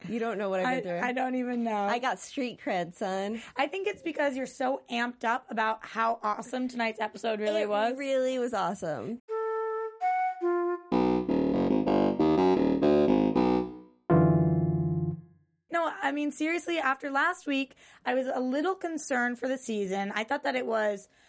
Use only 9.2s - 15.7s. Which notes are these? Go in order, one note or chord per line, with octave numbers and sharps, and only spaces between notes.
A4
F#5
F4
B1
D#1
F#1
G#1
G1
D#2
F#2
D#1
D2
G#1
B1
F#2 D3 E3 F4